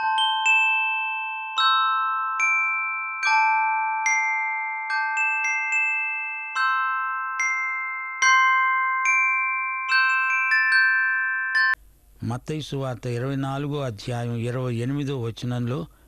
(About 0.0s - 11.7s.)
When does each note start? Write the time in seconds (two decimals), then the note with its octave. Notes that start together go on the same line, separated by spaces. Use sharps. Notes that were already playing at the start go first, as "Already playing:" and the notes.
Already playing: A5 C6 G6
0.18 G7
0.46 E7
1.57 C6 E6 G6
2.40 D7
3.23 A5 D6 G6 D7
4.06 C7
4.90 A5 D6 G6
5.17 E7
5.44 C7
5.72 E7
6.55 C6 E6 G6
7.40 C7
8.22 C6 G6 C7
9.05 D7
9.89 C6 E6 G6 E7
10.09 E7
10.30 D7
10.51 A6
10.72 G6
11.55 C6 G6 A6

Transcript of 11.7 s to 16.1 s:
మత్తైసు వార్త ఇరవై నాలుగో అధ్యాయం ఇరవై ఎనిమిదో వచనంలో